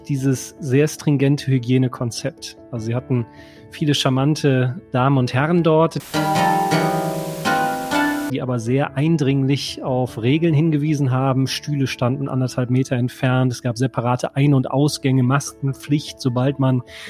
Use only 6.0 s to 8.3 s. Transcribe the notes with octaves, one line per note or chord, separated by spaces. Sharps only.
D#3 G3 B5
F3 G3 A4 D#5 A#5
D#3 E3 F#3 B3 G4
C4 D#4 F4 F#4 B4
D4 E4 F5 F#5 A5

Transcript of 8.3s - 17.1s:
die aber sehr eindringlich auf Regeln hingewiesen haben. Stühle standen anderthalb Meter entfernt. Es gab separate Ein- und Ausgänge, Maskenpflicht, sobald man